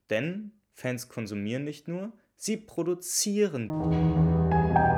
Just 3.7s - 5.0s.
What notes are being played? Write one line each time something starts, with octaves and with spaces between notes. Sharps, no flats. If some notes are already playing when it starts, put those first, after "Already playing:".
Already playing: D#3
E2
E2
E2
G3
E2 G#5
B2
G5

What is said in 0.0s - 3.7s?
Denn Fans konsumieren nicht nur, sie produzieren